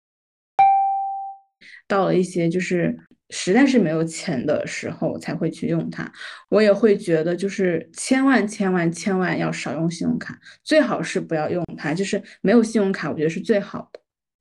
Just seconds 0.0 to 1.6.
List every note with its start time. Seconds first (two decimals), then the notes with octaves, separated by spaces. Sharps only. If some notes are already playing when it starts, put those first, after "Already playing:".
0.59 G5